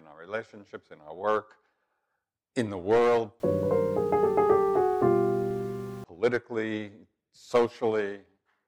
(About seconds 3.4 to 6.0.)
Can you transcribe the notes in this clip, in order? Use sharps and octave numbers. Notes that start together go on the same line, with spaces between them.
G2 D#3 F#3 B4 C#5
B4
A#4 C5
G#4 A#4
G#4
G4 A4
G#4
G4 A4
F#4 G#4
B2 G3 F4 G4